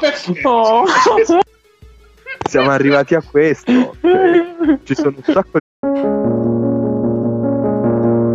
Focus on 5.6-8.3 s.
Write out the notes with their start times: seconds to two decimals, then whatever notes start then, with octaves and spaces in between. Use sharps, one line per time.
5.83 C#4
6.03 G#3
6.24 A#2
6.44 A#2
6.63 C#4
6.83 G#3
7.03 A#2
7.23 A#2
7.43 C#4
7.63 G#3
7.84 A#2
8.03 A#2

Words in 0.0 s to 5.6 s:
perché? No. Siamo arrivati a questo. Cioè, ci sono un sacco